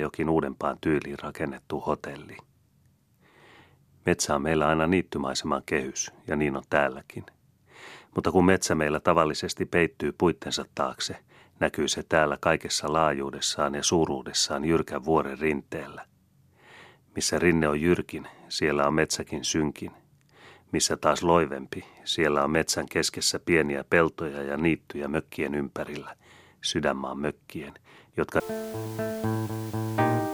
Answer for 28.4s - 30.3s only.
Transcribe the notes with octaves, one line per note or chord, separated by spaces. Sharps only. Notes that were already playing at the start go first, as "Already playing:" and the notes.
Already playing: F4 A4
A3
A2
A3
A2
A2
A2
A#2 D#4 G4